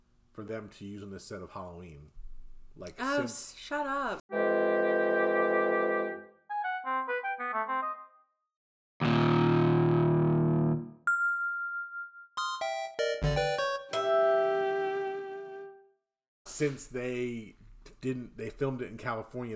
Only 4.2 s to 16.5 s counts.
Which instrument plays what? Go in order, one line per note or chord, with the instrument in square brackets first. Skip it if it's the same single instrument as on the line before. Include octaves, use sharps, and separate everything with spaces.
[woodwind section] F2 E3 G#3 G4
[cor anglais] G#5
F#5
C4
B4
G5
B3
A3
C4
D#5
[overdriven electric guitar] D#2 A#2
[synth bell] F6
[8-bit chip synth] C6 D#6 F6
E5 G5
A#4 D5 D#5
G#1 D3 D5
B4 D5 G5
C#5 C#6 G6
[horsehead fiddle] G4 [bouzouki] E5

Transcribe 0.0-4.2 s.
for them to use on the set of Halloween. Like, oh, since, shut up!